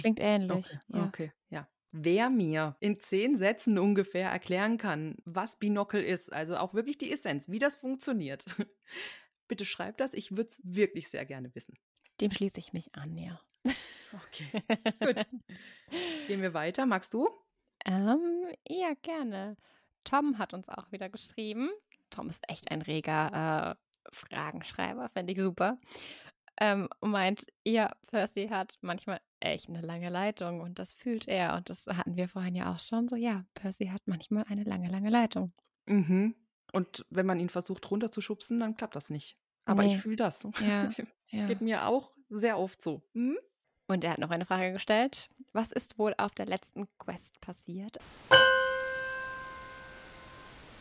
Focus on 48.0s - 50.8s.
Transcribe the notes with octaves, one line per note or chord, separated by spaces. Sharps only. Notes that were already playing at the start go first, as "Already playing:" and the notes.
C5 F#6 G6 F#7